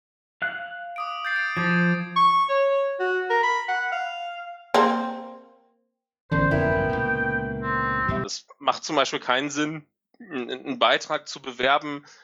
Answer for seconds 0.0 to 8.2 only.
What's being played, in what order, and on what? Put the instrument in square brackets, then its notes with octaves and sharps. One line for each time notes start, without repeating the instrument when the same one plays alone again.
[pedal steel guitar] F5 F#6
[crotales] D6 D#6 D7
G6 A6 C7
D7
[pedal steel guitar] F3 [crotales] D6 G#6 A6
[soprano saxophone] C#6
C#5
F#4
A#4
B5
F#5
F5
[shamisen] A#3 C4
[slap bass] A1 E2 D#3 [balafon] D3 C#4 D5 [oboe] C5
[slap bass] E1 F2 A#2 [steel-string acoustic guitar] B3 E4 A#4 [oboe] G5
[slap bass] B1 G2
C#2 A#2
[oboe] C4
[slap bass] D2 B2 G3 [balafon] G4 E5